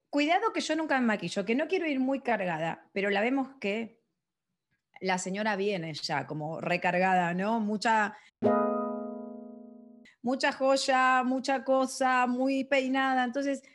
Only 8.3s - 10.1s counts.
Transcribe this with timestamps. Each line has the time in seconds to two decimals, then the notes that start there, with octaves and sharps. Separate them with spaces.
8.42 A3 B3 G#4 B4 D#5 F5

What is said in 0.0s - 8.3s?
cuidado que yo nunca me maquillo, que no quiero ir muy cargada, pero la vemos que la señora viene ya como recargada, ¿no? Mucha,